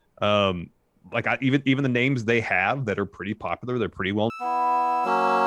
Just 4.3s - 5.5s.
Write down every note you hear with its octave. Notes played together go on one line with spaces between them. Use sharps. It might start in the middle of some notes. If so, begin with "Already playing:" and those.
Already playing: E6
B3 E4
F#3 A#3 C#4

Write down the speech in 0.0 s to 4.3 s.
Um, like I, even even the names they have that are pretty popular, they're pretty well